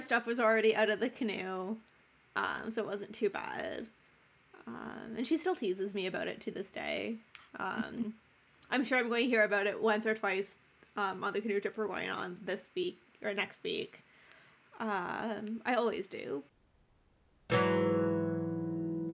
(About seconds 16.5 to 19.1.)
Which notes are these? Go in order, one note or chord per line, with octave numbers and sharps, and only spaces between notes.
G#2 E3 F#3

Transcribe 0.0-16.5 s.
stuff was already out of the canoe, um, so it wasn't too bad. Um, and she still teases me about it to this day. Um, I'm sure I'm going to hear about it once or twice um, on the canoe trip we're going on this week or next week. Um, I always do,